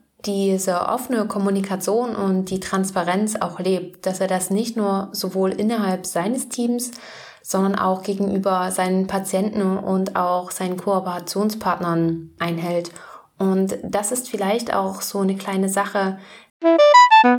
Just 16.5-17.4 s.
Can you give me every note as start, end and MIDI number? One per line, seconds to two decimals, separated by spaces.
16.64 16.74 64
16.78 16.92 74
16.94 17.05 83
17.11 17.21 81
17.24 17.35 59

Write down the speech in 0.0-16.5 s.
diese offene Kommunikation und die Transparenz auch lebt, dass er das nicht nur sowohl innerhalb seines Teams, sondern auch gegenüber seinen Patienten und auch seinen Kooperationspartnern einhält. Und das ist vielleicht auch so eine kleine Sache,